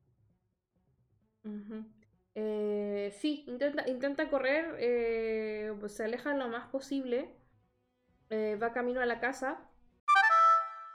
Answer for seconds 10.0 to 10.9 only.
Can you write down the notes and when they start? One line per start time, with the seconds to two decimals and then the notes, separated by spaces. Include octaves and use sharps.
10.08 D6
10.15 G5
10.23 A5
10.30 E5